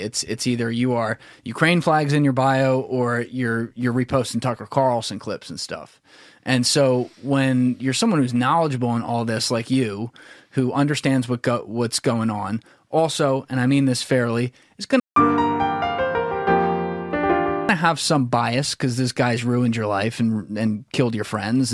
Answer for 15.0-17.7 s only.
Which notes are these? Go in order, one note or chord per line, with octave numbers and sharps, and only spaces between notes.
G2 D3 A#3 D6
A#5
G5
F5
C5
A#4
G4
F2 F3 A#3 G4
D4
G4
F4
G4